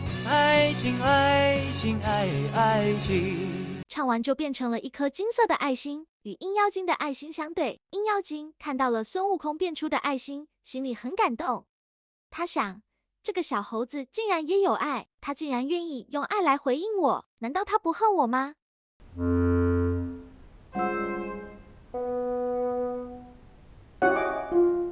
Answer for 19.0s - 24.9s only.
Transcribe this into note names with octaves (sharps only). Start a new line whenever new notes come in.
F2
C#2 G3 G#3 C5 F#5 E6
B3
C#4 E4 F#4 G4 C#5 F#5
D#5 G#5 D6
F4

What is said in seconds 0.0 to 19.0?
爱心，爱心，爱爱心。唱完就变成了一颗金色的爱心，与阴妖精的爱心相对。阴妖精看到了孙悟空变出的爱心，心里很感动。他想，这个小猴子竟然也有爱，他竟然愿意用爱来回应我，难道他不恨我吗？